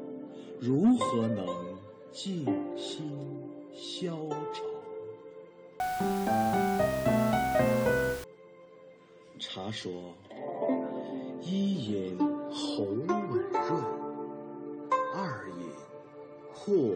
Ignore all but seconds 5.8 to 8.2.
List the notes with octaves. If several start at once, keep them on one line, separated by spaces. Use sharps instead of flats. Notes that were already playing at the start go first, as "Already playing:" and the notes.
Already playing: F#5
G3
A2 G5
G3 F#5
C2 D#5
B2 A3 E5
C2 F#5
D#5
B2 A3 C5
C2 B4